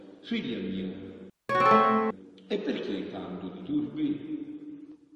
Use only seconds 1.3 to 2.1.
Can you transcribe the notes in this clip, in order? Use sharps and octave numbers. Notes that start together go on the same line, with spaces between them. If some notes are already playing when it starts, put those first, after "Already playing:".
C#5
F#4
C4
A4
A3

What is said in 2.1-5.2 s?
e perché tanto ti turbi?